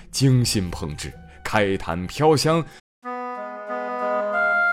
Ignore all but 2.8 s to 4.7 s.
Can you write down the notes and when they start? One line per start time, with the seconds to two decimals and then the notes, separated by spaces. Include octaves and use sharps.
3.04 B3
3.36 G#3
3.68 B3
4.00 G#3
4.33 F5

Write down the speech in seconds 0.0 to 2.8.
精心烹制。开坛飘香，